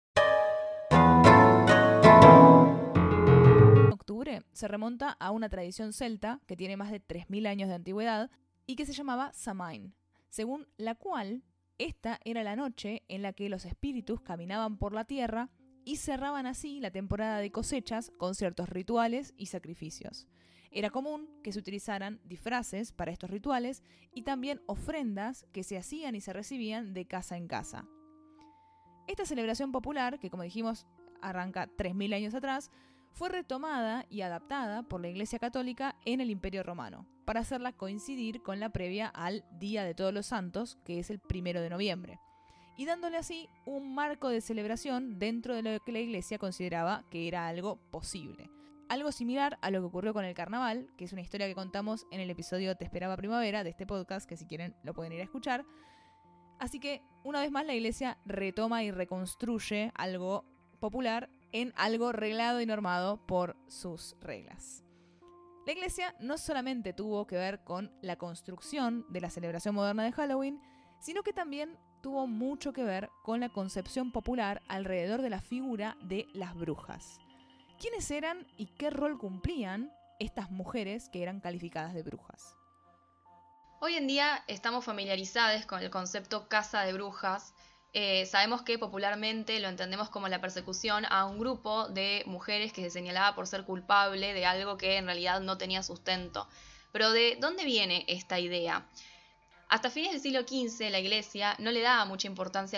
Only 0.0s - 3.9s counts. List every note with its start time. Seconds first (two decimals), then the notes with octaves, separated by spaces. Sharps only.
0.16 D5 D#5 G#5
0.91 E2 F3 B3 F5
1.24 A2 F#3 F4 A4
1.67 C#5 D#5 F#5
2.03 E2 F3 A3 E4 F4
2.22 B2 D#3 E3 A#3 C4 C#4
2.95 F1
3.11 G#3
3.27 C2
3.44 B1
3.58 A2
3.75 C#4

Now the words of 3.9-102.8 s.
octubre se remonta a una tradición celta que tiene más de 3.000 años de antigüedad y que se llamaba Samhain, según la cual esta era la noche en la que los espíritus caminaban por la tierra y cerraban así la temporada de cosechas con ciertos rituales y sacrificios. Era común que se utilizaran disfraces para estos rituales y también ofrendas que se hacían y se recibían de casa en casa. Esta celebración popular, que como dijimos arranca 3.000 años atrás, fue retomada y adaptada por la Iglesia Católica en el Imperio Romano, para hacerla coincidir con la previa al Día de Todos los Santos, que es el primero de noviembre, y dándole así un marco de celebración dentro de lo que la Iglesia consideraba que era algo posible. Algo similar a lo que ocurrió con el carnaval, que es una historia que contamos en el episodio Te esperaba primavera de este podcast, que si quieren lo pueden ir a escuchar. Así que, una vez más, la iglesia retoma y reconstruye algo popular en algo reglado y normado por sus reglas. La iglesia no solamente tuvo que ver con la construcción de la celebración moderna de Halloween, sino que también tuvo mucho que ver con la concepción popular alrededor de la figura de las brujas. ¿Quiénes eran y qué rol cumplían estas mujeres que eran calificadas de brujas? Hoy en día estamos familiarizados con el concepto casa de brujas, eh, sabemos que popularmente lo entendemos como la persecución a un grupo de mujeres que se señalaba por ser culpable de algo que en realidad no tenía sustento. Pero ¿de dónde viene esta idea? Hasta fines del siglo XV la iglesia no le daba mucha importancia